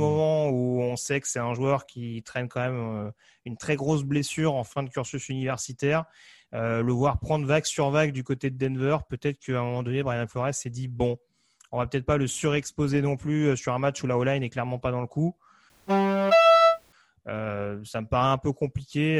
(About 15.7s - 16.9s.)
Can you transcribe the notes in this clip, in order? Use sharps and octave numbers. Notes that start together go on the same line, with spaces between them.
G3
E5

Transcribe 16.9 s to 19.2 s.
Euh, ça me paraît un peu compliqué.